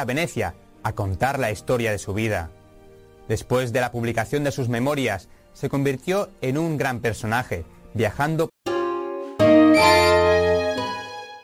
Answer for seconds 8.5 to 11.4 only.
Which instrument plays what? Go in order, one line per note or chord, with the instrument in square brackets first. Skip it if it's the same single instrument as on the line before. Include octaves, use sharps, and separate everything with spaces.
[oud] C#4 F4 G4
[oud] D#3 A#3 D#4 [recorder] D#5
[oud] F2 [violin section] F4 A5 D7
[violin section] G#5
[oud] B4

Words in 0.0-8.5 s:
Venecia a contar la historia de su vida. Después de la publicación de sus memorias, se convirtió en un gran personaje, viajando